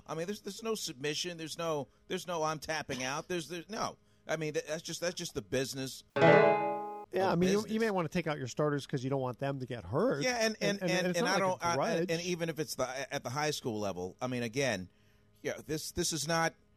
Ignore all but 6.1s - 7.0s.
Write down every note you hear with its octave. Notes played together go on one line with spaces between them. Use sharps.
C#3
E3
D3
G#3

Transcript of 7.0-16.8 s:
yeah, I mean, you, you may want to take out your starters because you don't want them to get hurt. Yeah, and and and, and, it's not I like don't. I, and even if it's the at the high school level, I mean, again, yeah, this this is not